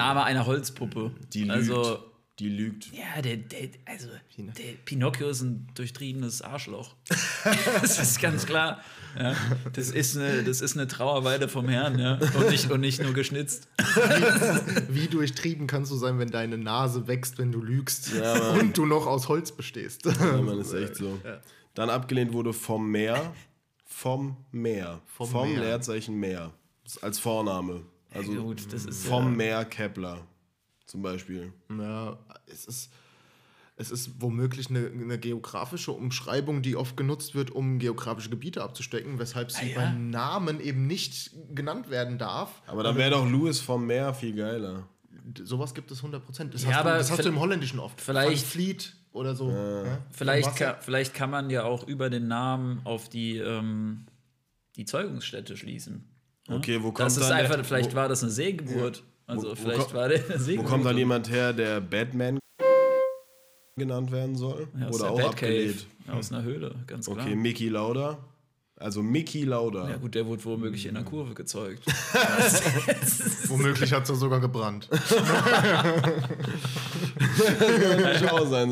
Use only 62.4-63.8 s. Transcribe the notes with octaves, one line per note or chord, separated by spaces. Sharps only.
C5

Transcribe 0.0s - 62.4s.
Name einer Holzpuppe. Die lügt. also, die lügt. ja, der, der, also, der Pinocchio ist ein durchtriebenes Arschloch. das ist ganz klar. Ja, das, ist eine, das ist eine Trauerweide vom Herrn, ja. Und nicht, und nicht nur geschnitzt. Wie durchtrieben kannst du sein, wenn deine Nase wächst, wenn du lügst Ja, und du noch aus Holz bestehst? Ja, man ist echt so. Dann abgelehnt wurde vom Meer. Vom Meer. Vom Vom, Meer. Leerzeichen Meer. Als Vorname. Also Ja, gut, das ist vom ja- Meer Kepler. Zum Beispiel. Ja, es ist, es ist womöglich eine, eine geografische Umschreibung, die oft genutzt wird, um geografische Gebiete abzustecken, weshalb sie Ah, ja? bei Namen eben nicht genannt werden darf. Aber dann wäre doch Louis vom Meer viel geiler. Sowas gibt es 100 Prozent. Das, Ja, hast, du, aber das hast du im Holländischen oft. vielleicht- Van Fleet oder so. Ja? Vielleicht kann, vielleicht kann man ja auch über den Namen auf die, ähm, die Zeugungsstätte schließen. Ja? Okay, wo kommt das ist dann der- einfach, vielleicht wo- war das eine Sehgeburt. Also Wo- wo vielleicht ko- war der eine Wo kommt dann jemand her, der Batman